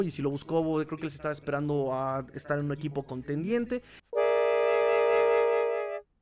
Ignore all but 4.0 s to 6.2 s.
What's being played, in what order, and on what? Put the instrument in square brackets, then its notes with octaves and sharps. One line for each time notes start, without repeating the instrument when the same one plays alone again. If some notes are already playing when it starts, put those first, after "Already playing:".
[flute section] G#4 D5 E5 [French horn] A#4